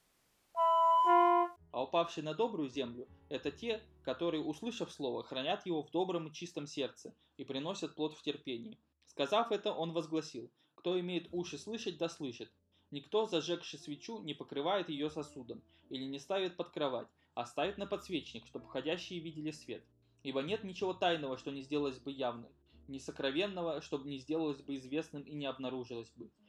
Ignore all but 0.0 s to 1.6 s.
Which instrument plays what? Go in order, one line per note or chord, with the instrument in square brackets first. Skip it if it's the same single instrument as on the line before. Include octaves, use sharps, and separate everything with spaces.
[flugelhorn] E5 [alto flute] B5
[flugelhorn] F4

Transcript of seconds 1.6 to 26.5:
А упавшие на добрую землю– это те, которые, услышав слово, хранят его в добром и чистом сердце и приносят плод в терпении. Сказав это, он возгласил, кто имеет уши слышать, да слышит. Никто, зажегший свечу, не покрывает ее сосудом или не ставит под кровать, а ставит на подсвечник, чтобы входящие видели свет. Ибо нет ничего тайного, что не сделалось бы явным, ни сокровенного, чтобы не сделалось бы известным и не обнаружилось бы.